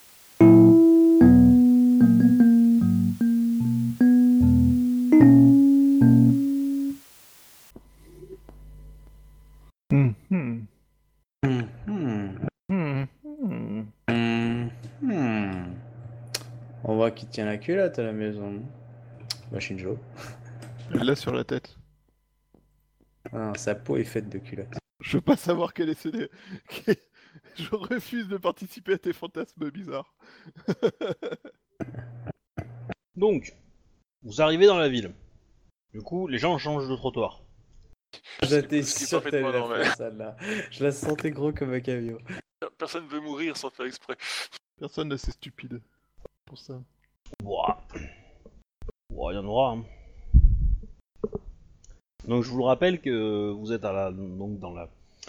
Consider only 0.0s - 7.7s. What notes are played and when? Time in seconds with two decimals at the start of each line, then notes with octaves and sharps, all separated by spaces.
0.41 A#2 F#3 A#3 E4
1.21 E2 B2 F#3 B3
2.01 A#2 F#3 A#3
2.20 B3
2.40 A#3
2.81 G#2 F#3 A#3
3.21 A#3
3.60 B2 A#3
4.01 B3
4.41 E2 B2 G#3
5.12 D#4
5.21 B2 A#3 C#4
6.01 B2 A#3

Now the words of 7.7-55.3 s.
Hum, hum, Hmm, hmm, hum, hum. hmm, hmm. On voit qui tient la culotte à la maison. Bah, Shinjo. Là sur la tête. Ah, sa peau est faite de culotte. Je veux pas savoir quel est ce. dé- Je refuse de participer à tes fantasmes bizarres. Donc, vous arrivez dans la ville. Du coup, les gens changent de trottoir. J'étais sûr que t'allais parfaitement la normal. faire, celle-là. Je la sentais gros comme un camion. Personne veut mourir sans faire exprès. Personne n'est assez stupide pour ça. Ouah. Ouah, il y en aura. hein. Donc je vous le rappelle que vous êtes à la, donc dans la